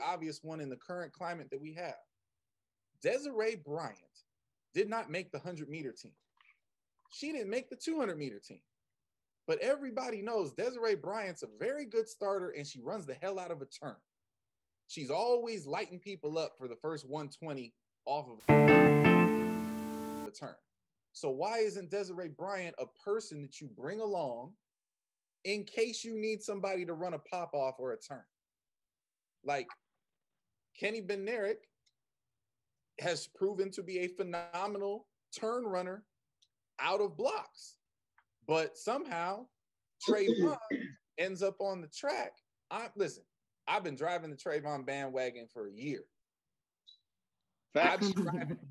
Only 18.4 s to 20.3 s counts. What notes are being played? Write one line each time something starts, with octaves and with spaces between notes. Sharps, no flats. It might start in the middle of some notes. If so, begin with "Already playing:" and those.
D3 A3 D4
F3 A3 C4 D4 A4
D3
F3 A3 C4 A4